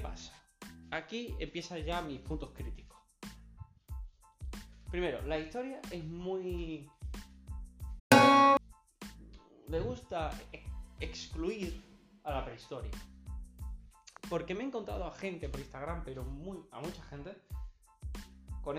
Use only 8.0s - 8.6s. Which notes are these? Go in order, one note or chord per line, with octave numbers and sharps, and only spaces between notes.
C#4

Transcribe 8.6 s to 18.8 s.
Le gusta ex- excluir a la prehistoria. Porque me he encontrado a gente por Instagram, pero muy, a mucha gente, con